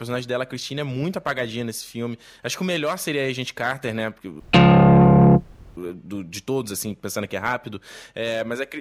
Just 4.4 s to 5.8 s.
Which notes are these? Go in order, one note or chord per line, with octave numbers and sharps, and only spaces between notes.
C#2 F3